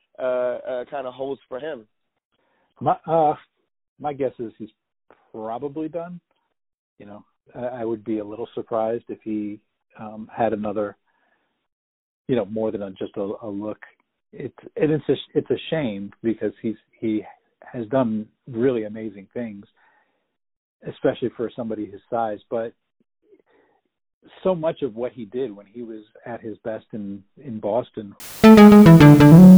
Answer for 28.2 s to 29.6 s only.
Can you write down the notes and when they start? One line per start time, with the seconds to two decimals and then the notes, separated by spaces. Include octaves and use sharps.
28.44 A3
28.57 G#3
28.72 G#3
28.86 E3
29.00 D3
29.20 D3
29.32 E3
29.38 F#3